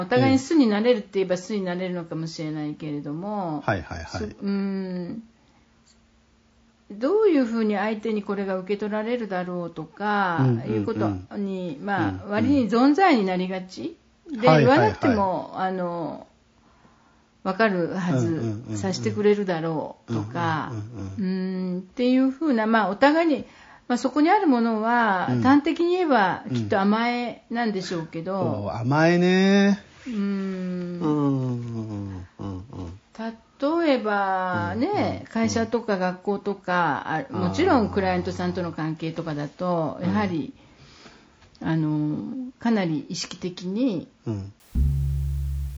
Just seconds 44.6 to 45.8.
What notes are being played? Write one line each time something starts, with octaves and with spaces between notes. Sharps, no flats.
C#2